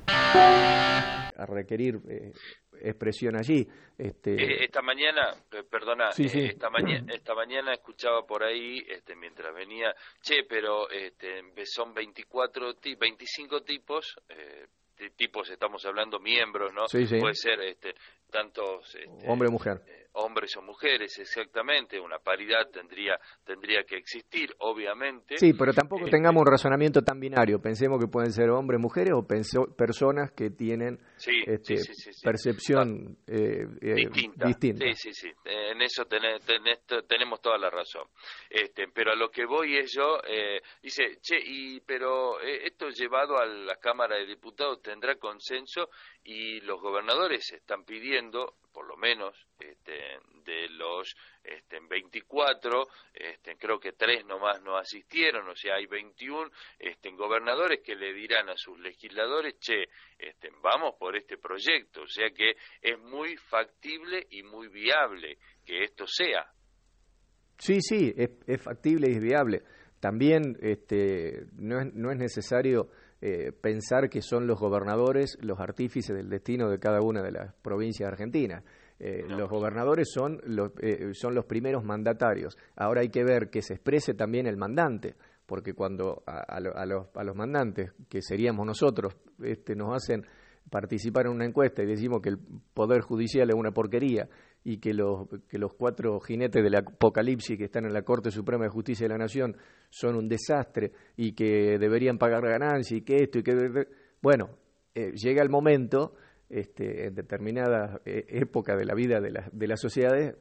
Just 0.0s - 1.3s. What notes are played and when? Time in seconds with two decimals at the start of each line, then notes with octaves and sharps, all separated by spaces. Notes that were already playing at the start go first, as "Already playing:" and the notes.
0.08 C3 G3
0.35 F#4